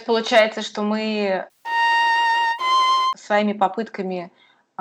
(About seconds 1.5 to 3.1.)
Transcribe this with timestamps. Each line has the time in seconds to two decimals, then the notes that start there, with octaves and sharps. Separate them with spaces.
1.69 A#5
2.61 C6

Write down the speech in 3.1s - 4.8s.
своими попытками